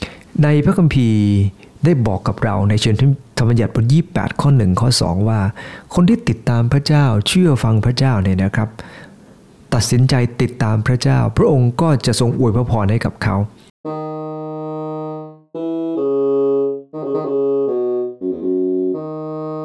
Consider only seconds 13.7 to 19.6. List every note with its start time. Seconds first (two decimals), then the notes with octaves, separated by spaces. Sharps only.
13.85 D#3
15.55 E3
15.97 C#3
16.93 D#3
17.03 C#3
17.14 D#3
17.25 C#3
17.67 B2
18.21 F#2
18.32 E2
18.42 F#2
18.94 D#3